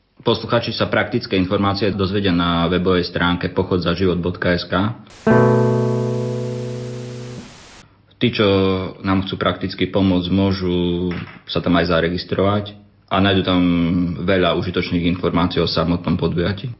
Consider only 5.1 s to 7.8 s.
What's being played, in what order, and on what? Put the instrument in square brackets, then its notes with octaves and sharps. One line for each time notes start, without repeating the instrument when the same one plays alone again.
[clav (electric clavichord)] B2 A3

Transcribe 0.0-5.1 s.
Posluchači sa praktické informácie dozvedia na webovej stránke pochodzaživot.sk